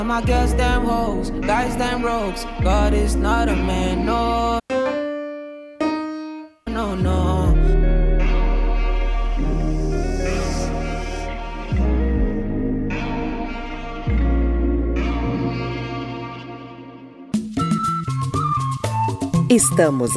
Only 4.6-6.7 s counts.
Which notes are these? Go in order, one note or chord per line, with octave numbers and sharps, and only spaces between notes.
C4
D4
D#4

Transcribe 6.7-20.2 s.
no, no. Estamos